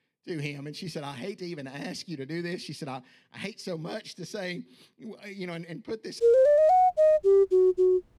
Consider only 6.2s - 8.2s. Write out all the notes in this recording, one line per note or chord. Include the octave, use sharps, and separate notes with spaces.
A#4
C5
D5
D#5
F#5
D#5
G4
F#4
F#4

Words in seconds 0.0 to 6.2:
to him. And she said, I hate to even ask you to do this. She said, I, I hate so much to say, you know, and, and put this